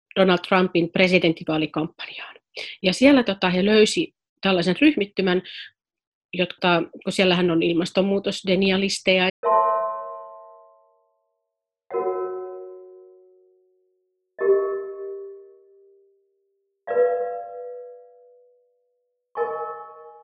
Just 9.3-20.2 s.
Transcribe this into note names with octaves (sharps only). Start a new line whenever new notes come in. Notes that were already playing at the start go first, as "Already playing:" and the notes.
A#4 C#5 E5 A5 C6
F#4 A#4 C#5 F#5
G4 A#4 D#5
B4 D5 F5
A#4 D#5 G#5 C#6